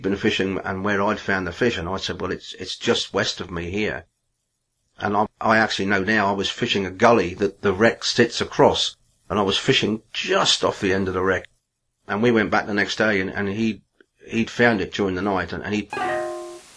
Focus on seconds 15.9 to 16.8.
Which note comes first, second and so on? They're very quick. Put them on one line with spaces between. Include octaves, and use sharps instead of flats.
G#5 G4 F#5 F4 D#5